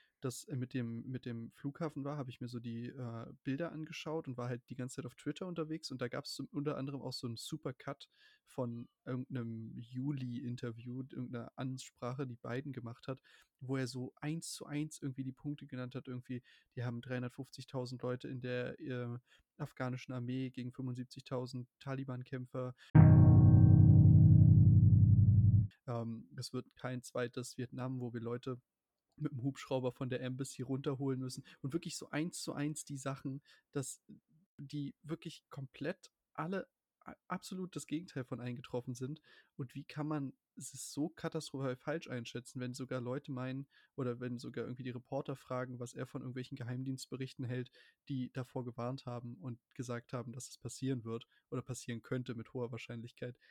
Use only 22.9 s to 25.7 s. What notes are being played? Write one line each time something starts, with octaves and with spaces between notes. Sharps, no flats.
G#1 F#2 B2 D#3